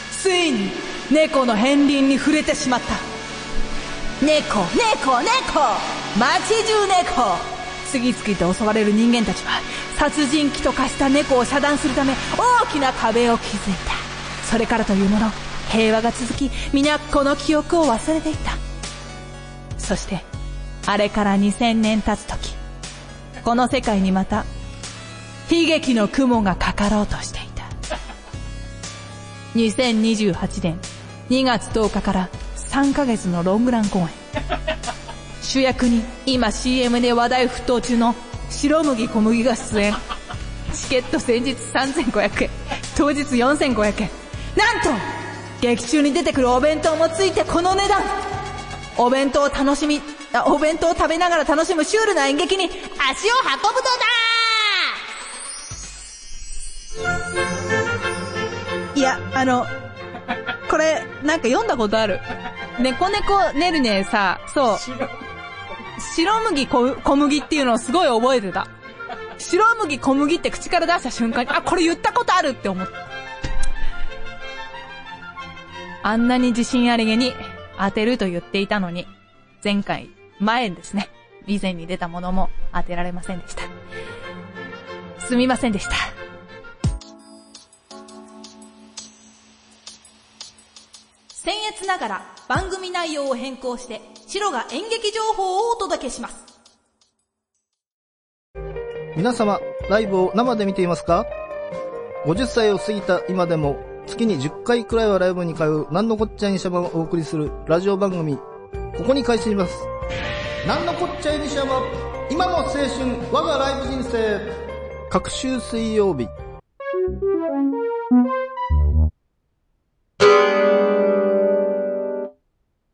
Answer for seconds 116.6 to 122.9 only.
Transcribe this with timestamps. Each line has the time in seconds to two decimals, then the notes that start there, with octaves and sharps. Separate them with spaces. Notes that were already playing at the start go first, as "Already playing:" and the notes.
116.80 C#5
116.93 F#4
117.07 C2
117.22 G4
117.34 E4
117.48 C#4
117.72 A#4
118.11 B3
118.24 C5
118.56 B5
118.70 D2
118.92 D#2
120.20 G3 G#3 B3 D4